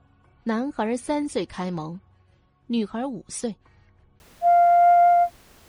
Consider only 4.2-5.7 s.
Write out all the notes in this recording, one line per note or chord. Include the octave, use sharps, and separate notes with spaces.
F5